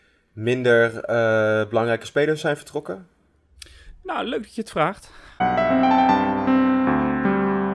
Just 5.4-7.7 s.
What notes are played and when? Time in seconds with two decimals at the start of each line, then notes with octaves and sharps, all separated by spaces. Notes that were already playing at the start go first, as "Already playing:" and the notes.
Already playing: B1 G2 F#5
5.57 E5
5.70 C4
5.83 G5
5.91 A5
5.98 G5
6.09 G2 A5
6.47 C4
6.87 D2
7.25 G3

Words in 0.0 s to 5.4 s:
minder eh, belangrijke spelers zijn vertrokken? Nou, leuk dat je het vraagt.